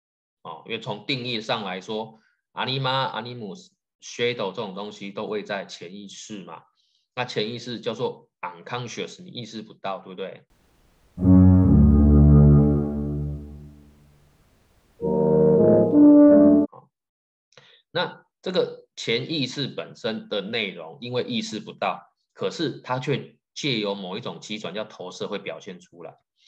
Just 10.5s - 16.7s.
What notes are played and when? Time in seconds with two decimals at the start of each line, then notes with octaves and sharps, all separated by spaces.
11.20 F#2
11.71 D2
15.01 D#2 F#3 A#4
15.56 A2 F3 G#3 A3 B3
15.91 D4
16.28 F#2 G#3 A3 D4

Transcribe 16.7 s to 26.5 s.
啊，那这个潜意识本身的内容，因为意识不到。可是它却借由某一种机转叫投射会表现出来。